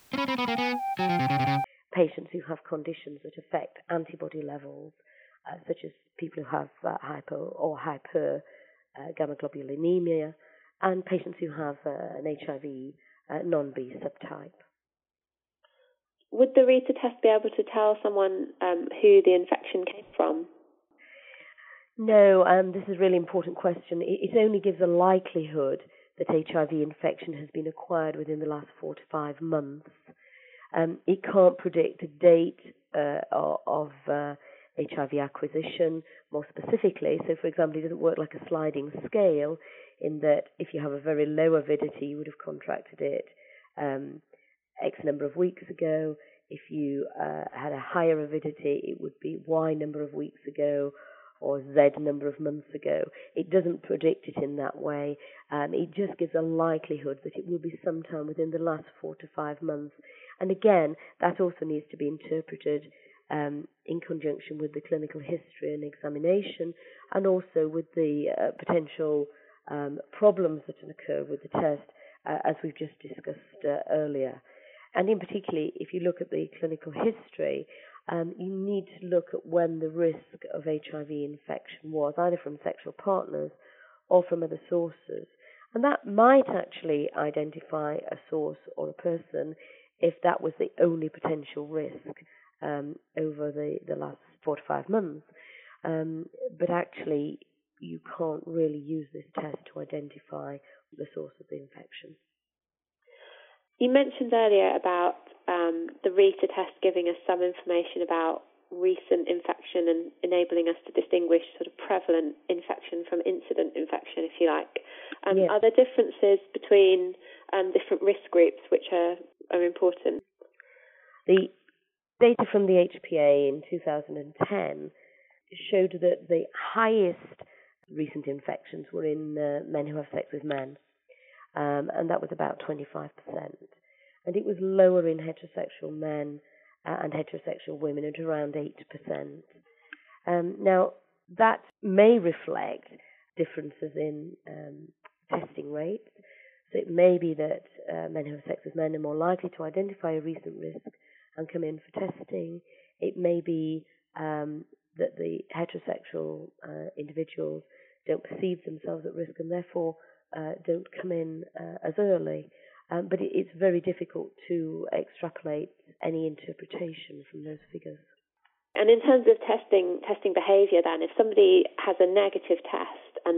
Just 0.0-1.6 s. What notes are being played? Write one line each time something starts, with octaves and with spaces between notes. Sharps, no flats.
C4
C#4 B5
C4 B5
B3 B5
A#3 G5
B3 G#5
G#5
G5
F#3 G5
F3
C3
C#3
C3
C#3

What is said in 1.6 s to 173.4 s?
patients who have conditions that affect antibody levels, uh, such as people who have uh, hypo or hyper uh, gamma globulinemia, and patients who have uh, an HIV uh, non-B subtype. Would the RITA test be able to tell someone um, who the infection came from? No, um, this is a really important question. It, it only gives a likelihood that HIV infection has been acquired within the last four to five months. Um, it can't predict a date uh, of uh, HIV acquisition more specifically. So, for example, it doesn't work like a sliding scale in that if you have a very low avidity, you would have contracted it um, X number of weeks ago. If you uh, had a higher avidity, it would be Y number of weeks ago or Z number of months ago. It doesn't predict it in that way. Um, it just gives a likelihood that it will be sometime within the last four to five months. And again, that also needs to be interpreted um, in conjunction with the clinical history and examination, and also with the uh, potential um, problems that occur with the test, uh, as we've just discussed uh, earlier. And in particular, if you look at the clinical history, um, you need to look at when the risk of HIV infection was, either from sexual partners or from other sources. And that might actually identify a source or a person if that was the only potential risk um, over the, the last four to five months. Um, but actually, you can't really use this test to identify the source of the infection. You mentioned earlier about um, the RITA test giving us some information about recent infection and enabling us to distinguish sort of prevalent infection from incident infection, if you like. Um, yes. Are there differences between um, different risk groups which are, are important? The data from the HPA in 2010 showed that the highest recent infections were in uh, men who have sex with men um, and that was about 25%. And it was lower in heterosexual men uh, and heterosexual women at around 8%. Um, now, that may reflect differences in um, testing rates. So it may be that uh, men who have sex with men are more likely to identify a recent risk and come in for testing. it may be um, that the heterosexual uh, individuals don't perceive themselves at risk and therefore uh, don't come in uh, as early. Um, but it, it's very difficult to extrapolate any interpretation from those figures. And in terms of testing testing behaviour, then, if somebody has a negative test and